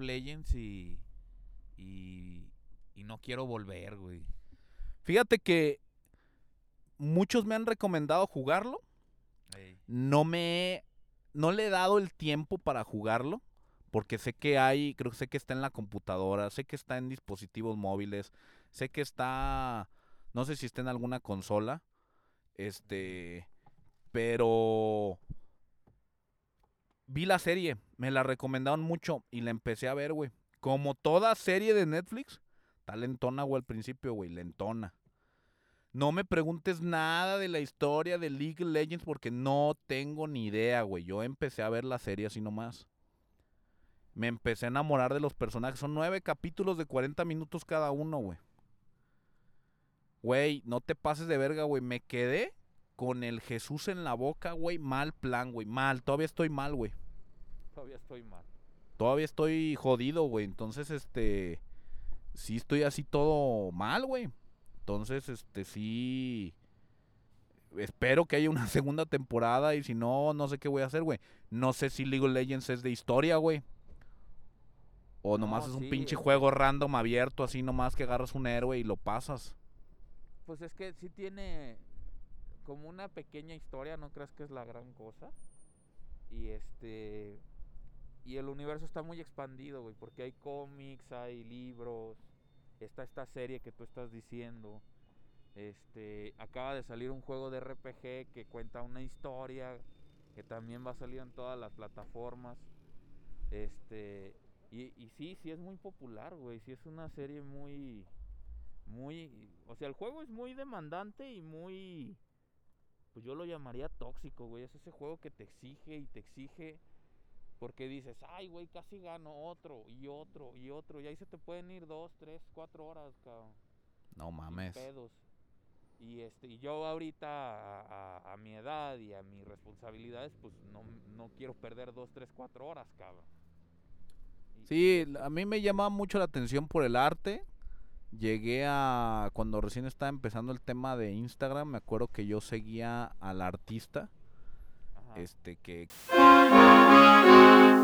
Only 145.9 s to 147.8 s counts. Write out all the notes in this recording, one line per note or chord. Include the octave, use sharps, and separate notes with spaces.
C#4 F4 C5
G#3 C4 F4 A#4 C#5
G#3 C#4 G#4 C#5
G#3 C4 F#4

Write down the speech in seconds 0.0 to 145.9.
Legends y, y, y no quiero volver, güey. Fíjate que muchos me han recomendado jugarlo. No me he- no le he dado el tiempo para jugarlo porque sé que hay, creo que sé que está en la computadora, sé que está en dispositivos móviles, sé que está no sé si está en alguna consola. Este, pero vi la serie, me la recomendaron mucho y la empecé a ver, güey. Como toda serie de Netflix, está lentona, güey, al principio, güey, lentona. No me preguntes nada de la historia de League of Legends porque no tengo ni idea, güey. Yo empecé a ver la serie así nomás. Me empecé a enamorar de los personajes. Son nueve capítulos de 40 minutos cada uno, güey. Güey, no te pases de verga, güey. Me quedé con el Jesús en la boca, güey. Mal plan, güey. Mal. Todavía estoy mal, güey. Todavía estoy mal. Todavía estoy jodido, güey. Entonces, este. Sí estoy así todo mal, güey. Entonces, este, sí. Espero que haya una segunda temporada. Y si no, no sé qué voy a hacer, güey. No sé si League of Legends es de historia, güey. O nomás No, es un sí, pinche juego random abierto, así nomás que agarras un héroe y lo pasas. Pues es que sí tiene como una pequeña historia, no creas que es la gran cosa. Y este y el universo está muy expandido, güey, porque hay cómics, hay libros, está esta serie que tú estás diciendo. Este, acaba de salir un juego de RPG que cuenta una historia que también va a salir en todas las plataformas. Este, y, sí, sí es muy popular, güey, sí es una serie muy muy, o sea, el juego es muy demandante y muy, pues yo lo llamaría tóxico, güey. Es ese juego que te exige y te exige porque dices, ay, güey, casi gano otro y otro y otro. Y ahí se te pueden ir dos, tres, cuatro horas, cabrón. No sin mames. pedos. Y este, y yo ahorita a, a- a mi edad y a mis responsabilidades, pues no, no quiero perder dos, tres, cuatro horas, cabrón. Y- Sí, a mí me llamaba mucho la atención por el arte. Llegué a cuando recién estaba empezando el tema de Instagram, me acuerdo que yo seguía al artista. Este que,